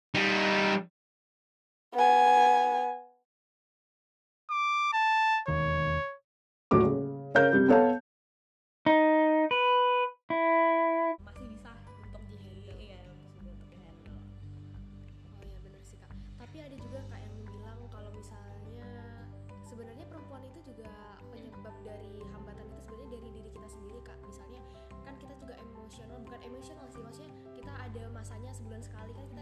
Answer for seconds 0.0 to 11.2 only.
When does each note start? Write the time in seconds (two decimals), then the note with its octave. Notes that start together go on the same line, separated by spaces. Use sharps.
0.14 G3 D#4
1.94 B3 G#5
4.50 D6
4.93 A5
5.48 E1 D#2 D#3 C#5
6.71 D#1 A2 F#3 F#4 D6
6.84 C#3
7.34 C#3 C#4 A#4 F5 G6
7.53 C3 G3
7.68 B3 A4 C#5 F5 A5
8.86 D#4
9.51 B4
10.30 E4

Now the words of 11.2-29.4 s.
uh, masih bisa untuk di iya untuk di handle. Oh ya benar sih kak. Tapi ada juga kak yang bilang kalau misalnya sebenarnya perempuan itu juga penyebab dari hambatan itu sebenarnya dari diri kita sendiri kak. Misalnya kan kita juga emosional bukan emosional sih maksudnya kita ada masanya sebulan sekali kan kita